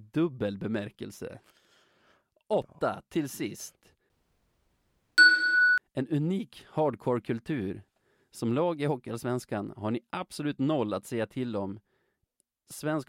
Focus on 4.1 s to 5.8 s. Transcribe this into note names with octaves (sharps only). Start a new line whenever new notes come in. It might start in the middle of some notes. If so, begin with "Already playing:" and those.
F#6